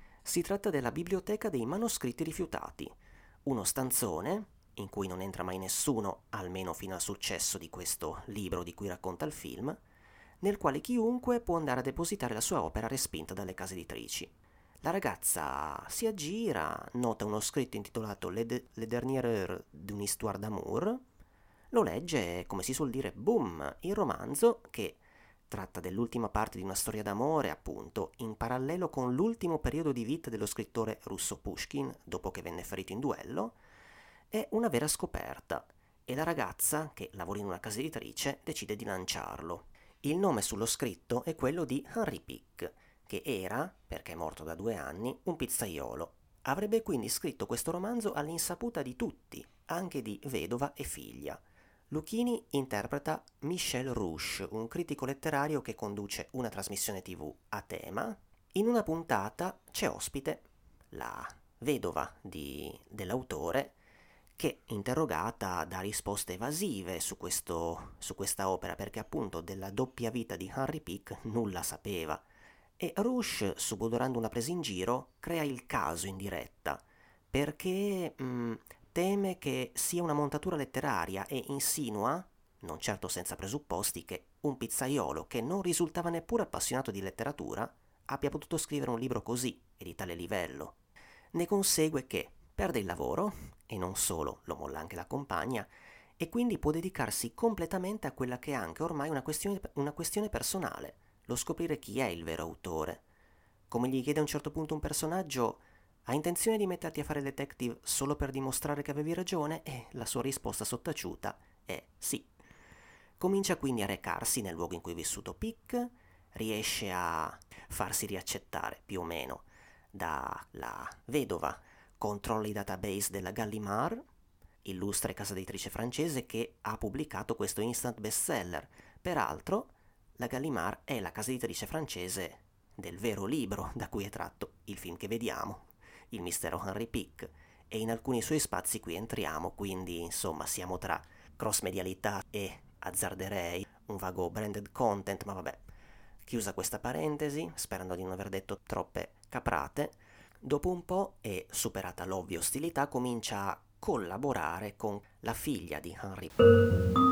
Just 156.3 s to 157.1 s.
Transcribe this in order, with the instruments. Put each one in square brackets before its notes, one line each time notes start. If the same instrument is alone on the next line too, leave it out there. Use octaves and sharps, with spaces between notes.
[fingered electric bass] G2 A#3 [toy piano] A#4 C5
[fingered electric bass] F2 G#2 F#3
[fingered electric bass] C4 [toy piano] D#6